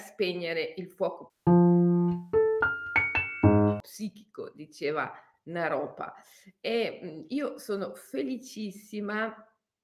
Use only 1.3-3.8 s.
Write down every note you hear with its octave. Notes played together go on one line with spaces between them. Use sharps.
F3
A4
F6
C#7
E7
G#2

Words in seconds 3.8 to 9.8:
psichico, diceva Naropa. E mhmm, io sono felicissima,